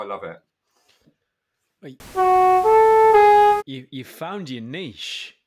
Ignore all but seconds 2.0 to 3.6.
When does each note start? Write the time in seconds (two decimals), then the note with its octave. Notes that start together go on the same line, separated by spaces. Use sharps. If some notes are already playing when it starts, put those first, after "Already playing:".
2.17 F#4
2.65 A4
3.13 G#4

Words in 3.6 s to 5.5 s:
You you found your niche.